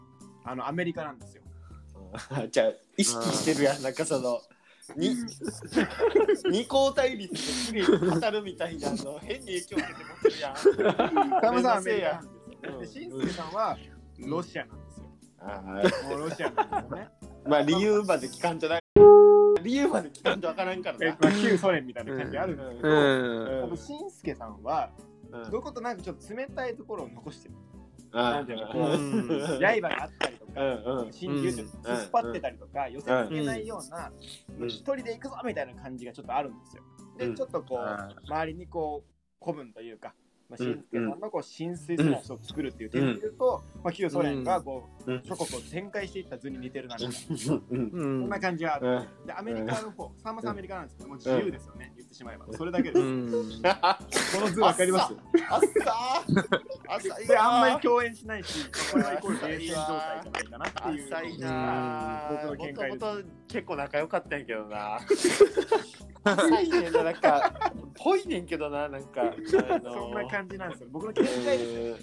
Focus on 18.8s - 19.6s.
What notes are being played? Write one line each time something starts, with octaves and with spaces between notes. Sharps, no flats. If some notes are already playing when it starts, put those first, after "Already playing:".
G#4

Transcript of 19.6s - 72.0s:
理由まで聞かんとわからんからな。えまあ旧ソ連みたいな感じあるんですけど、うん。多分しんすけさんは、うん。どういうことなんかちょっと冷たいところを残してる。あなんていうのこううん。刃があったりとか、うんうん。真珠ちょっと突っ張ってたりとか、寄せつけないような、うん。一人で行くぞみたいな感じがちょっとあるんですよ。で、うん。ちょっとこう、あ周りにこう、古文というか、まあ、うん。しんすけさんのこう浸水する人を作るっていう点で言うと、まあ、旧ソ連がこう、うん。諸国を展開していった図に似てるなみたいな、そん。な感じがある。うん。で、アメリカの方、さんまさんアメリカなんですけど、もう自由ですよね、言ってしまえば。それだけです。こうん。の図わかります？あっさーで、あんまりな共演しないし、これはイコール冷戦状態じゃないかなっていう。浅いな。僕の見解です。もともと結構仲良かったんやけどな。浅いねんななんかぽいねんけどななんか。あのそんな感じなんですよ。僕の見解です。